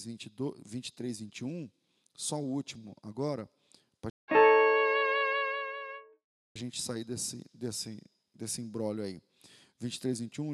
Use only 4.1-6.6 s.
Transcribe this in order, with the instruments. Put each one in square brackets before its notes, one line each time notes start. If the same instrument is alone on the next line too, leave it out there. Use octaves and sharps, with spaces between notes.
[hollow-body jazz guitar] D#4 A4 [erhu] C#5